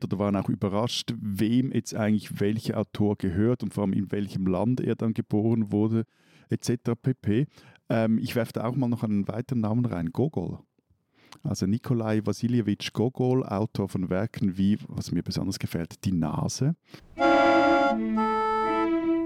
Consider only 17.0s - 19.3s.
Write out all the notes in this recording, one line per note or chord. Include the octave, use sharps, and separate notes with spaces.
C#4 D4 E4 F5
A3
A4
E4